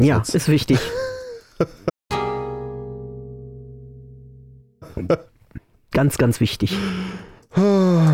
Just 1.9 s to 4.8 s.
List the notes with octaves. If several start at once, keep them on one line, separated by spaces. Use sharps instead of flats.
C2 B2 G3 A#3 G#4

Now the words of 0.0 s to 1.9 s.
Ja, Satz. ist wichtig.